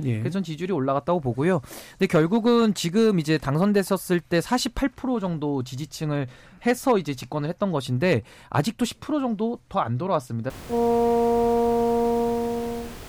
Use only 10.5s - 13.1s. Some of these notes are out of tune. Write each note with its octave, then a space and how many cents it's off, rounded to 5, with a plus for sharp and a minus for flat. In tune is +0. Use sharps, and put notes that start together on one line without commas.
A#3 +10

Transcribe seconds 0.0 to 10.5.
예. 그래서 전 지지율이 올라갔다고 보고요. 근데 결국은 지금 이제 당선됐었을 때 48% 정도 지지층을 해서 이제 집권을 했던 것인데 아직도 10% 정도 더 안 돌아왔습니다.